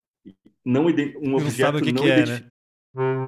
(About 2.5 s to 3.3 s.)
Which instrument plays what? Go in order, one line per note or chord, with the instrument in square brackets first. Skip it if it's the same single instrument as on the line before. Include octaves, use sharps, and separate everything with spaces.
[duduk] C3